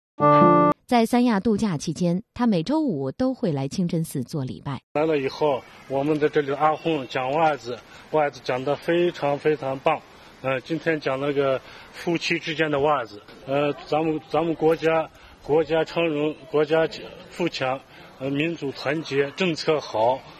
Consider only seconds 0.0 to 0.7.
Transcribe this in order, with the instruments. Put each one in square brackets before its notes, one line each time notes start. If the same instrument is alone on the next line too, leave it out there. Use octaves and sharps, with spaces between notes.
[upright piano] D3 [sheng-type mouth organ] D4
[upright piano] F3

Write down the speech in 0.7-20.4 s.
在三亚度假期间，他每周五都会来清真寺做礼拜。来了以后，我们在这里阿訇讲袜子，袜子讲得非常非常棒。呃，今天讲那个夫妻之间的袜子。呃，咱们咱们国家国家昌荣，国家富强。”呃，民主团结，政策好，